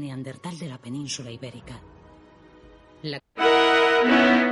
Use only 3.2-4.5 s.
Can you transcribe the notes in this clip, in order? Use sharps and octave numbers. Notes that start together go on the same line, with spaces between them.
E4 A#4 D#5 F#5
B3 C#4 D#4 E4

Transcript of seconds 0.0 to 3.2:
neandertal de la península ibérica. La